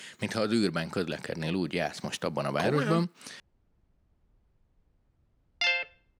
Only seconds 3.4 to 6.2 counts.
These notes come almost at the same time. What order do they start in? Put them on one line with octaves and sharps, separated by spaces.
F5 A5 C5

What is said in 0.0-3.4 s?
mintha az űrben közlekednél, úgy jársz most abban a városban.